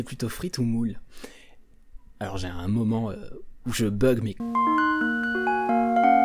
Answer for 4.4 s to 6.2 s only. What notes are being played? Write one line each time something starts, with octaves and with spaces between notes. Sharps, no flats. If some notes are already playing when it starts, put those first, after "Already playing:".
Already playing: A#3
C6
D#4
F#6
A#3 F#6
F#6
F#4
G#5
A#3 F5
F5
C#4 F#5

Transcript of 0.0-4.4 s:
plutôt frite ou moule? Alors j'ai un moment euh, où je bug, mais